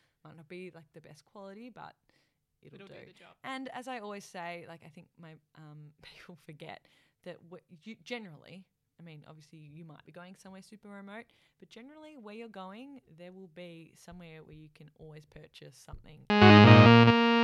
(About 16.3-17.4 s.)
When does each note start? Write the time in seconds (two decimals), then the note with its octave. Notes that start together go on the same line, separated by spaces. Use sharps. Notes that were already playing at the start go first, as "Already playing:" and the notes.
Already playing: G#3
16.42 G#2 F#4
16.50 D#4
16.64 A#2 D#4
16.86 A#3
17.07 A#3